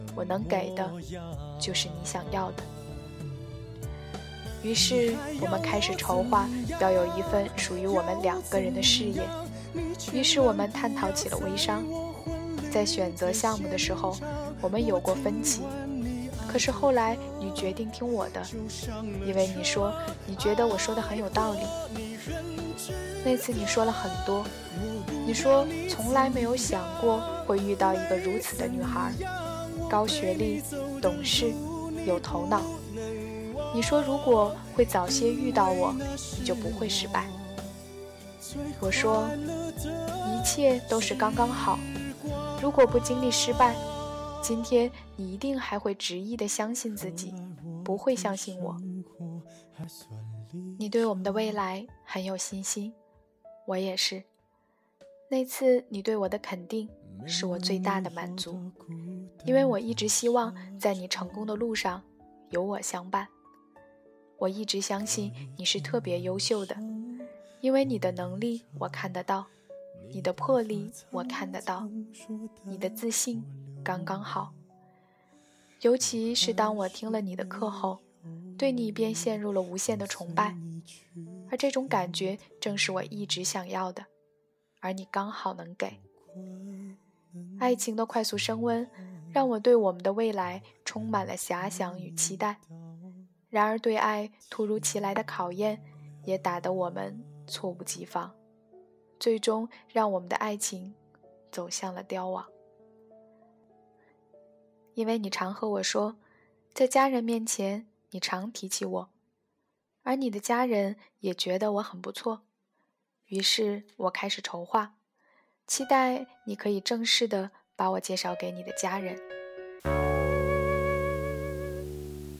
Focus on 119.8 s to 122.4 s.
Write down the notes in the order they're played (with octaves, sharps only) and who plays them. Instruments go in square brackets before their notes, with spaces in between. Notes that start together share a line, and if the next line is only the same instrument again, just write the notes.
[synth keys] D2 [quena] C#5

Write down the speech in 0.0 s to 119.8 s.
我能给的，就是你想要的。于是，我们开始筹划要有一份属于我们两个人的事业。于是我们探讨起了微商。在选择项目的时候，我们有过分歧。可是后来你决定听我的，因为你说你觉得我说的很有道理。那次你说了很多，你说从来没有想过会遇到一个如此的女孩，高学历、懂事、有头脑。你说如果会早些遇到我，你就不会失败。我说一切都是刚刚好，如果不经历失败。今天你一定还会执意的相信自己，不会相信我。你对我们的未来很有信心，我也是。那次你对我的肯定是我最大的满足，因为我一直希望在你成功的路上有我相伴。我一直相信你是特别优秀的，因为你的能力我看得到，你的魄力我看得到，你的自信。刚刚好，尤其是当我听了你的课后，对你便陷入了无限的崇拜，而这种感觉正是我一直想要的，而你刚好能给。爱情的快速升温，让我对我们的未来充满了遐想与期待。然而，对爱突如其来的考验，也打得我们猝不及防，最终让我们的爱情走向了凋亡。因为你常和我说，在家人面前你常提起我，而你的家人也觉得我很不错，于是我开始筹划，期待你可以正式的把我介绍给你的家人。